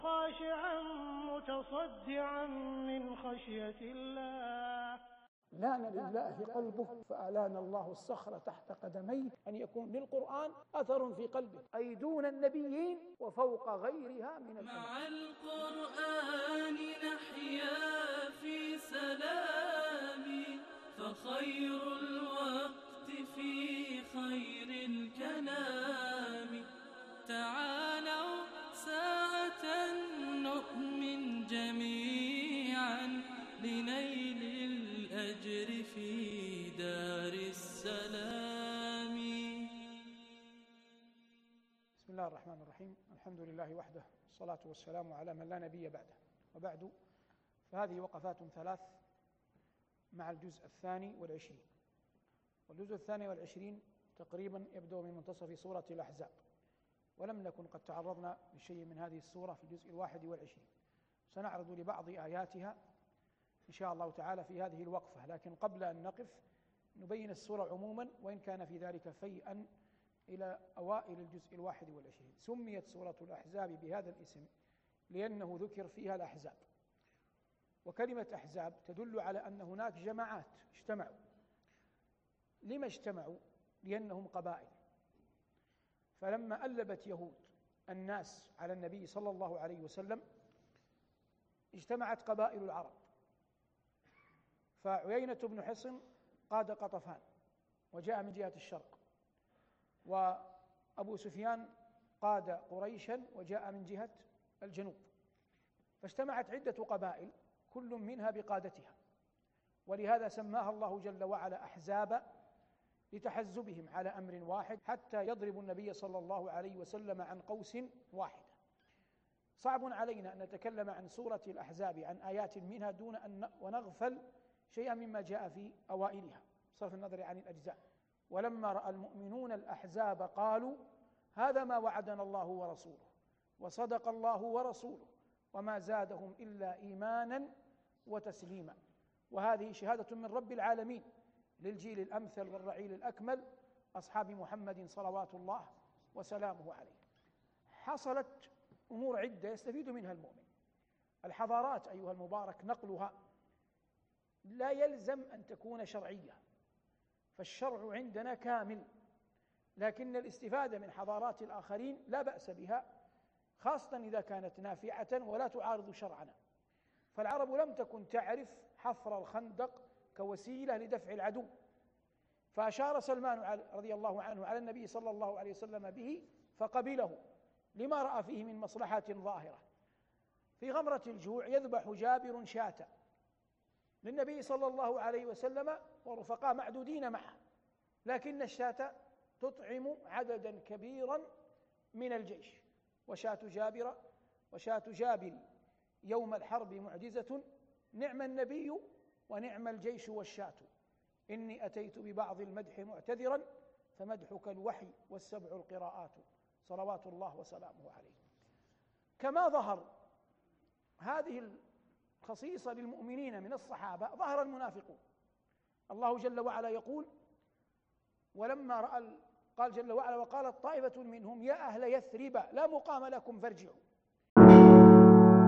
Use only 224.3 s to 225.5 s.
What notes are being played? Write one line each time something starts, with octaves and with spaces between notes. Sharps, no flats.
A2 F#3 A3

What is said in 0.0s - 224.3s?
خاشعا متصدعا من خشية الله. لأن لله قلبه فألان الله الصخر تحت قدميه أن يكون للقرآن أثر في قلبه. أي دون النبيين وفوق غيرها من مع القرآن نحيا في سلام فخير الوقت في خير الكلام. تعالوا ساعة نؤمن جميعا لنيل الأجر في دار السلام. بسم الله الرحمن الرحيم. الحمد لله وحده. والصلاة والسلام على من لا نبي بعده. وبعد فهذه وقفات ثلاث مع الجزء الثاني والعشرين. والجزء الثاني والعشرين تقريبا يبدأ من منتصف سورة الأحزاب ولم نكن قد تعرضنا لشيء من هذه السورة في الجزء الواحد والعشرين. سنعرض لبعض آياتها إن شاء الله تعالى في هذه الوقفة لكن قبل أن نقف نبين السورة عموما وإن كان في ذلك فيئا إلى أوائل الجزء الواحد والعشرين. سميت سورة الأحزاب بهذا الاسم لأنه ذكر فيها الأحزاب. وكلمة أحزاب تدل على أن هناك جماعات اجتمعوا لما اجتمعوا؟ لأنهم قبائل. فلما ألبت يهود الناس على النبي صلى الله عليه وسلم اجتمعت قبائل العرب. فعيينة بن حصن قاد قطفان وجاء من جهة الشرق وأبو سفيان قاد قريشا وجاء من جهة الجنوب. فاجتمعت عدة قبائل كل منها بقادتها. ولهذا سماها الله جل وعلا أحزاب لتحزبهم على أمر واحد حتى يضرب النبي صلى الله عليه وسلم عن قوس واحدة. صعب علينا أن نتكلم عن سورة الأحزاب عن آيات منها دون أن ونغفل شيئا مما جاء في أوائلها. صرف النظر عن الأجزاء. ولما رأى المؤمنون الأحزاب قالوا هذا ما وعدنا الله ورسوله وصدق الله ورسوله وما زادهم إلا إيمانا وتسليما. وهذه شهادة من رب العالمين. للجيل الأمثل والرعيل الأكمل أصحاب محمد صلوات الله وسلامه عليه. حصلت أمور عدة يستفيد منها المؤمن. الحضارات أيها المبارك نقلها لا يلزم أن تكون شرعية فالشرع عندنا كامل لكن الاستفادة من حضارات الآخرين لا بأس بها خاصة إذا كانت نافعة ولا تعارض شرعنا. فالعرب لم تكن تعرف حفر الخندق كوسيلة لدفع العدو. فأشار سلمان رضي الله عنه على النبي صلى الله عليه وسلم به فقبله لما رأى فيه من مصلحة ظاهرة. في غمرة الجوع يذبح جابر شاة للنبي صلى الله عليه وسلم ورفقاء معدودين معه لكن الشاة تطعم عددا كبيرا من الجيش. وشاة جابر وشاة جابر يوم الحرب معجزة نعم النبي ونعم الجيش والشاة إني أتيت ببعض المدح معتذرا فمدحك الوحي والسبع القراءات. صلوات الله وسلامه عليه. كما ظهر هذه الخصيصة للمؤمنين من الصحابة ظهر المنافقون الله جل وعلا يقول ولما رأى قال جل وعلا وقالت طائفة منهم يا أهل يثرب لا مقام لكم فارجعوا.